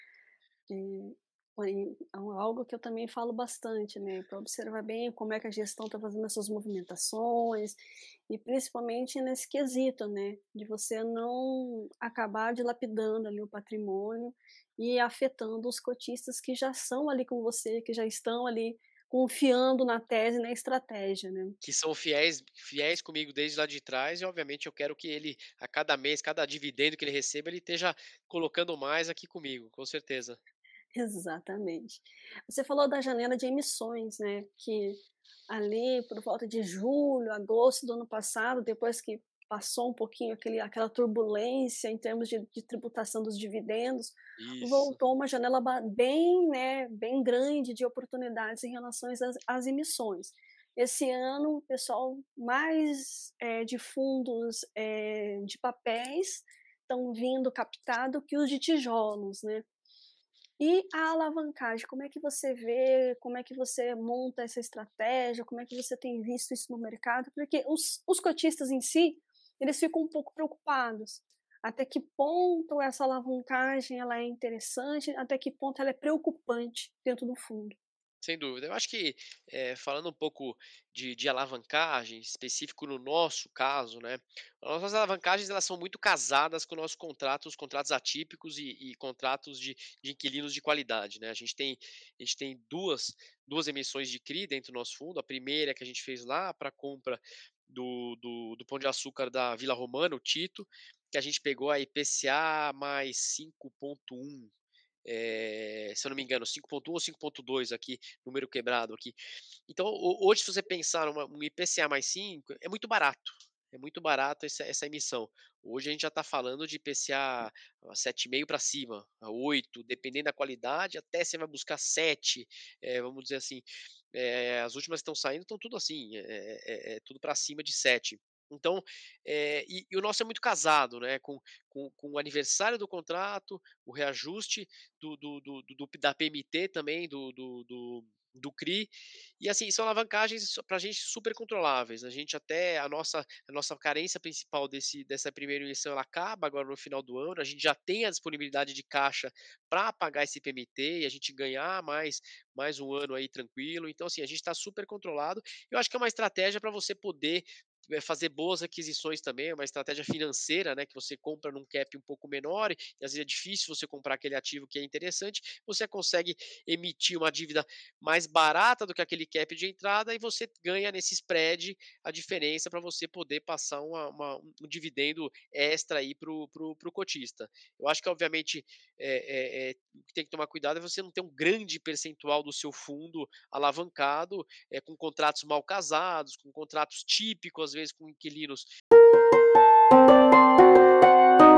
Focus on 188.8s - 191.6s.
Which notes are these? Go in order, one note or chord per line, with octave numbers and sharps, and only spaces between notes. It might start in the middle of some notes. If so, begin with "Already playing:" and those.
A#4
C5
C5
A5
C4
D5
C6
F#4
C5
F#5
D#4